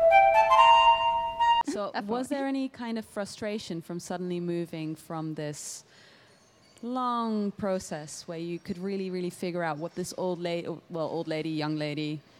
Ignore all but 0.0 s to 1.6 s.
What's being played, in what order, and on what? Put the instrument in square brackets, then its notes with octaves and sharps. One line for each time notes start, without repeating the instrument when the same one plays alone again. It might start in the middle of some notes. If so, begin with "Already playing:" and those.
Already playing: [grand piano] E5
[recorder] G5
A5
C6
A#5
A#5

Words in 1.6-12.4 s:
So, was there any kind of frustration from suddenly moving from this? long process where you could really, really figure out what this old lady, well, old lady, young lady,